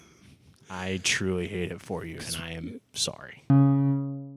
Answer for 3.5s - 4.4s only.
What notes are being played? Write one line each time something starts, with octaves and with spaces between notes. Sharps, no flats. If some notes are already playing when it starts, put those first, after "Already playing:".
Already playing: C#3